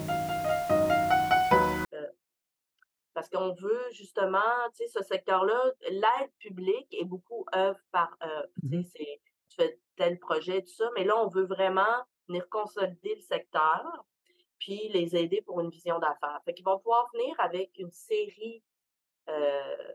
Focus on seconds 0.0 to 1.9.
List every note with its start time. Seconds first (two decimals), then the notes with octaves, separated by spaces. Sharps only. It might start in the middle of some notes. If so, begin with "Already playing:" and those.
Already playing: G#1 F#2 D#3
0.08 F5
0.29 F5
0.44 D#5
0.49 F5
0.70 G#1 F#2 D#3 D#5
0.90 F5
1.10 F#5
1.31 F#5
1.51 D#2 D#3 F#3 B4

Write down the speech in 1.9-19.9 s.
œuvre. Parce qu'on veut justement, tu sais, ce secteur-là, l'aide publique est beaucoup œuvre par œuvre. Tu sais, mm-hmm. c'est, tu fais tel projet, tout ça, mais là, on veut vraiment venir consolider le secteur puis les aider pour une vision d'affaires. Fait qu'ils vont pouvoir venir avec une série, euh,